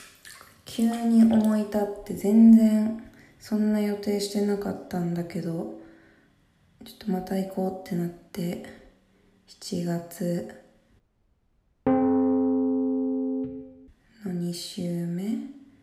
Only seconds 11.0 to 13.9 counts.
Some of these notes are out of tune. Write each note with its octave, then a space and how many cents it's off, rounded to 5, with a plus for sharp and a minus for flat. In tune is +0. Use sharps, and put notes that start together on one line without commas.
C4 +0 A4 -45